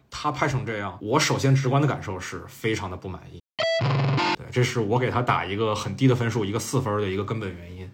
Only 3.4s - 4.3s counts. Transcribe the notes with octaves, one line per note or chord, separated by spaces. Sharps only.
D#5 E5
A#2 C#3
D#4 F4 A5 A#5